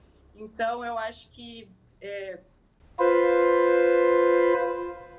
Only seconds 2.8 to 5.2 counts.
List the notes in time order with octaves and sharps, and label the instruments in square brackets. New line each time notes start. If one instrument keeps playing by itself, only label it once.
[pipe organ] F4 B4 C5